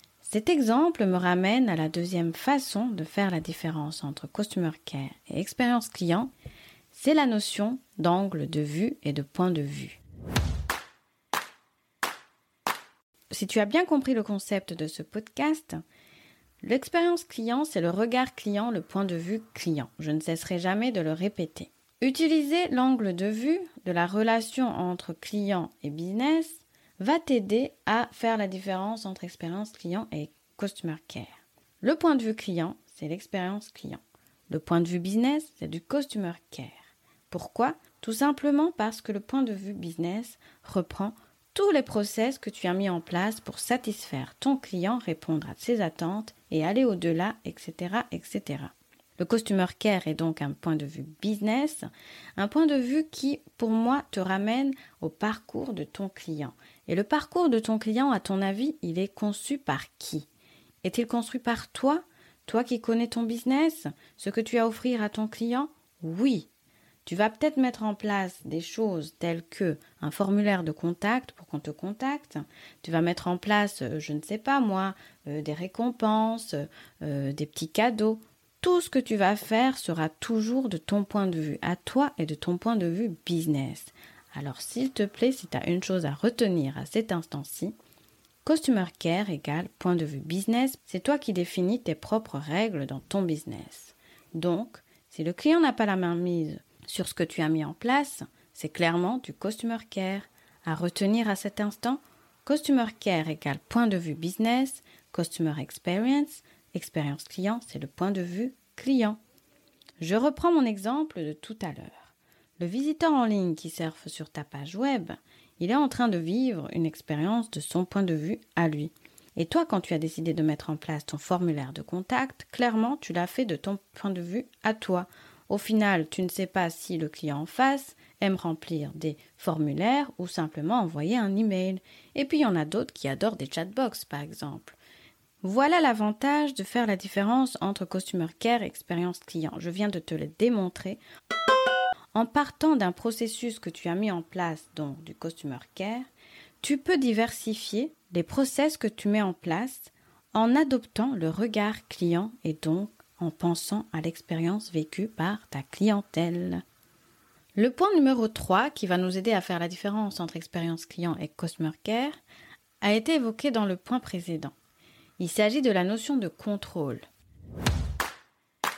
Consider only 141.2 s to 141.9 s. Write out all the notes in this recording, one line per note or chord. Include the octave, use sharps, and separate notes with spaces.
E5
C5
F#5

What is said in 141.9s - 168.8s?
En partant d'un processus que tu as mis en place, donc du Customer Care, tu peux diversifier les process que tu mets en place en adoptant le regard client et donc en pensant à l'expérience vécue par ta clientèle. Le point numéro 3 qui va nous aider à faire la différence entre expérience client et Customer Care a été évoqué dans le point précédent. Il s'agit de la notion de contrôle.